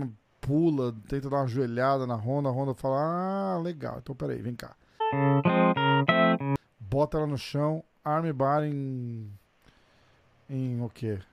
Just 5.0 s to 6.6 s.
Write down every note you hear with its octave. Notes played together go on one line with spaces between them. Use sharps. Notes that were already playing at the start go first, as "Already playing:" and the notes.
Already playing: A4
C#3
F3 G#3 C4
C#3 A#4
F3 A3 C4 E5
C#3